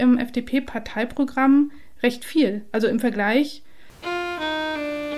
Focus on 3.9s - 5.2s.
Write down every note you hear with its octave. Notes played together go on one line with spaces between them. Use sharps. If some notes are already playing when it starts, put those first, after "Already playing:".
F4
D#4
D4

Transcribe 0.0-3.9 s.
im FDP-Parteiprogramm recht viel. Also im Vergleich,